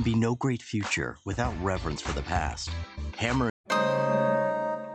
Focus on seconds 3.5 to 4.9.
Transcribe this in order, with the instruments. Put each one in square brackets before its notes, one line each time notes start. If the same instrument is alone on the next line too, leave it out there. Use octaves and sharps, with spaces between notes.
[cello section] C#3 G3 A3 [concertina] D#4 [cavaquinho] C5 D#6 [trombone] C#5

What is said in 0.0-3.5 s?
be no great future without reverence for the past. Hammer